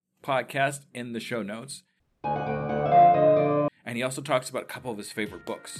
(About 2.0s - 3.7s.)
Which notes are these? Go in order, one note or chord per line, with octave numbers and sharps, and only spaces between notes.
D2 G#5
F#5
D2 G5
D2 F#5
E5
F3 F5
D3 D#5
D3 D5